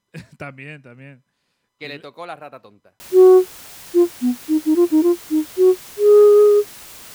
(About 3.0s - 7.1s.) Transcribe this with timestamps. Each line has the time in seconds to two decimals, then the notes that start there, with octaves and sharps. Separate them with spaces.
3.13 F#4
3.94 F4
4.22 B3
4.49 D#4
4.66 D#4
4.76 F4
4.91 D#4
5.03 F4
5.30 D#4
5.58 F#4
5.98 G#4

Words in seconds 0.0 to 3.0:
también, también. Que le tocó la rata tonta.